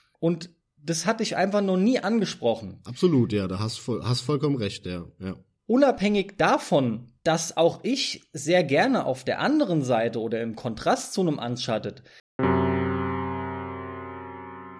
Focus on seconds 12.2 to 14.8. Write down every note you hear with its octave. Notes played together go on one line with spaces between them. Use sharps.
F#2 C3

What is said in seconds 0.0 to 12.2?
Und das hatte ich einfach noch nie angesprochen. Absolut, ja, da hast, voll, hast vollkommen recht, ja, ja. Unabhängig davon, dass auch ich sehr gerne auf der anderen Seite oder im Kontrast zu einem Uncharted